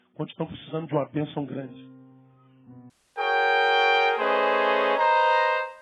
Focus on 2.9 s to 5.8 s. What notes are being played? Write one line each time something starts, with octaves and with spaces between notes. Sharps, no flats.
F#4 G#4 A#4 C#5 G5
A3 C#4 G#4 B4 C5 D#5
B4 C5 D#5 A#5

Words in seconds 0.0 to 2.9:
quando estão precisando de uma bênção grande.